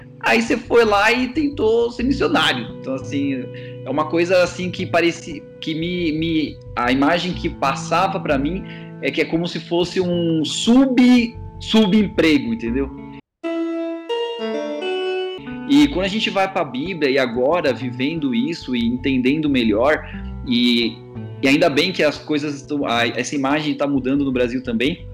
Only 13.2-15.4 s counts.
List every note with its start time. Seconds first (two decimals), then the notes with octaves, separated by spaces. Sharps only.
13.44 E4
14.09 A#4
14.40 A3
14.54 D4
14.82 F#4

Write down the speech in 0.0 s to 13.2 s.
Aí você foi lá e tentou ser missionário. Então, assim, é uma coisa assim que parece que me, me a imagem que passava para mim é que é como se fosse um sub subemprego, entendeu?